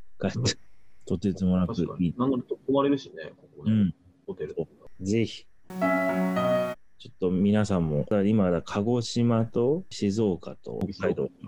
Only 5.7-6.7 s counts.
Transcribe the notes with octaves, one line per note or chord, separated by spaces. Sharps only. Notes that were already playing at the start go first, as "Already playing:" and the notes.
Already playing: F#3
C#4 E5
F#3
B2 D#5